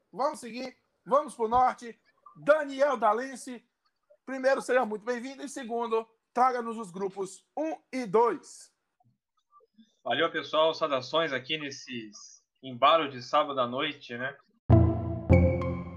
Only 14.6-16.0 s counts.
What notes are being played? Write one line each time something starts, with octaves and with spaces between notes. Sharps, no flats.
F2 A#2 F3 E4
F2 C3 F3 C4 C#7
C6